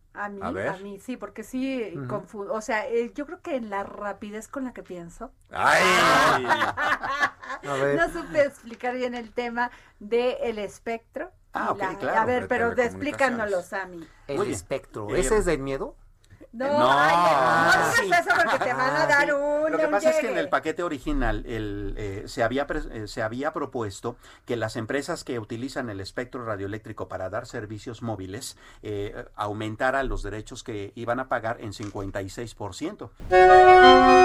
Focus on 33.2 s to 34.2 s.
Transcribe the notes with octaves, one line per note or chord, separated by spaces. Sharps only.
F#4 C#5
F#4 D#5
F#4 F#5
C4 C6
F#4
D#6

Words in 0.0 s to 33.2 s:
A mí, A a, ver. mí, sí, porque sí, confu- o sea, eh, yo creo que en la rapidez con la que pienso, ¡Ay! A ver. no supe explicar bien el tema del espectro. Ah, y ok, la- claro, A ver, de pero de telecomunicaciones. explícanos, Sammy. El Oye, espectro. eh, ¿Ese es del miedo? No, No. ay, Ah, no eso porque te van a Ah, dar sí. un Lo que un pasa es que en el paquete original el, eh, se, había eh, se había propuesto que las empresas que utilizan el espectro radioeléctrico para dar servicios móviles eh, aumentaran los derechos que iban a pagar en 56%.